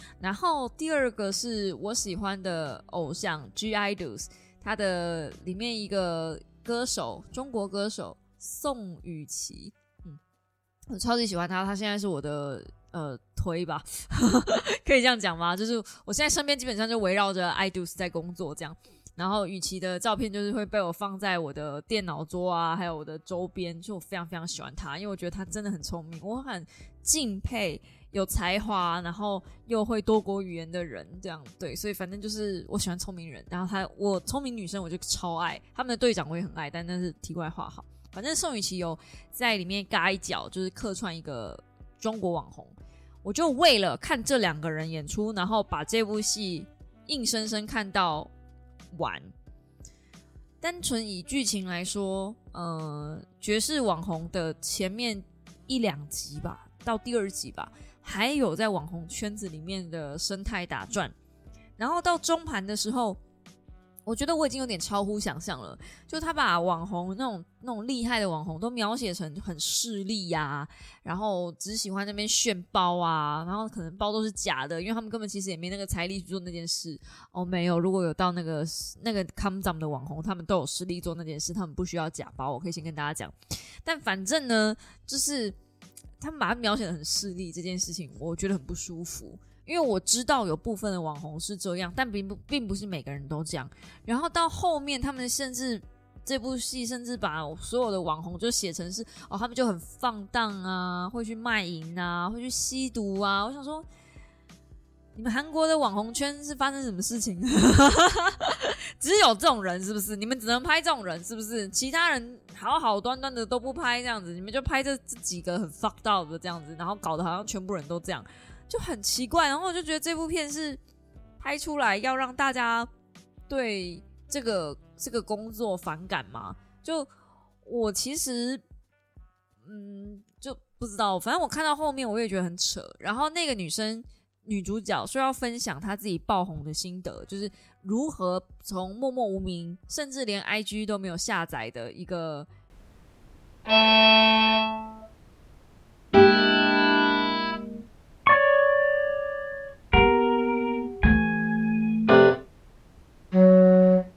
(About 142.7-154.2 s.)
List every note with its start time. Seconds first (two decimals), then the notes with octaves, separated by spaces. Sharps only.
143.67 A3 E5
146.14 G#3 A#3 D4 E4 G4
148.27 C#5 D5 C#6
149.93 A#3 B3 G4 A#4 F#5
151.03 E3 A3 G#5
152.09 F2 C3 B4 D5 D6 F#6
153.32 F#3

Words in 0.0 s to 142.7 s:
然后第二个是我喜欢的偶像 G IDOLS，他的里面一个歌手，中国歌手宋雨琦，我超级喜欢他，他现在是我的。呃，推吧，可以这样讲吗？就是我现在身边基本上就围绕着 i do 在工作这样，然后雨琦的照片就是会被我放在我的电脑桌啊，还有我的周边，就我非常非常喜欢他，因为我觉得他真的很聪明，我很敬佩有才华，然后又会多国语言的人，这样对，所以反正就是我喜欢聪明人，然后他我聪明女生我就超爱，他们的队长我也很爱，但那是题外话好，反正宋雨琦有在里面嘎一脚，就是客串一个。中国网红，我就为了看这两个人演出，然后把这部戏硬生生看到完。单纯以剧情来说，呃，爵士网红的前面一两集吧，到第二集吧，还有在网红圈子里面的生态打转，然后到中盘的时候。我觉得我已经有点超乎想象了，就他把网红那种那种厉害的网红都描写成很势利呀，然后只喜欢那边炫包啊，然后可能包都是假的，因为他们根本其实也没那个财力去做那件事。哦，没有，如果有到那个 那个 come down 的网红，他们都有实力做那件事，他们不需要假包。我可以先跟大家讲，但反正呢，就是他们把它描写的很势利这件事情，我觉得很不舒服。因为我知道有部分的网红是这样，但并不并不是每个人都这样。然后到后面，他们甚至这部戏甚至把所有的网红就写成是哦，他们就很放荡啊，会去卖淫啊，会去吸毒啊。我想说，你们韩国的网红圈是发生什么事情？只有这种人是不是？你们只能拍这种人是不是？其他人好好端端的都不拍这样子，你们就拍这这几个很 fucked up 的这样子，然后搞得好像全部人都这样。就很奇怪，然后我就觉得这部片是拍出来要让大家对这个这个工作反感嘛？就我其实嗯就不知道，反正我看到后面我也觉得很扯。然后那个女生女主角说要分享她自己爆红的心得，就是 如何从默默无名，甚至连 IG 都没有下载的一个